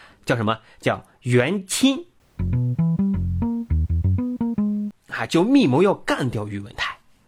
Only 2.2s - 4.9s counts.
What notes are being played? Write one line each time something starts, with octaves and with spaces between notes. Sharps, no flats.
F1
B2
E3
G3
F1
A#3
D#2
E2
F#2
B3
A#3
G#3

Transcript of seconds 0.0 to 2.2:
叫什么叫元钦